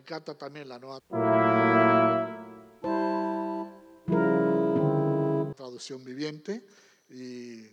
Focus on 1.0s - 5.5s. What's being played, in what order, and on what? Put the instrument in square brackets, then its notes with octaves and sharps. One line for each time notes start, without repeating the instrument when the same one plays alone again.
[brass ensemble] A#2 F#3 A3 A#3 E4
[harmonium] G3 E4 A5 [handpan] C5
[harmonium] C#3 E4 [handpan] F3 G3 A#4
[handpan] D3 D#3 C4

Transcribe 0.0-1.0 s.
encanta también la nueva